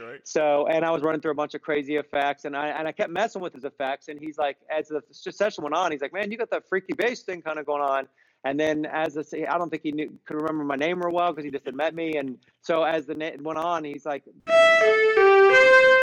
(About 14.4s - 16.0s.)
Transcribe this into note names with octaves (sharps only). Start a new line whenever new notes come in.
E5
A4
G4
C5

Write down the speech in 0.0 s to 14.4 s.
Right. So, and I was running through a bunch of crazy effects and I, and I kept messing with his effects. And he's like, as the session went on, he's like, man, you got that freaky bass thing kind of going on. And then as the, I don't think he knew, could remember my name real well because he just had met me. And so as the net went on, he's like,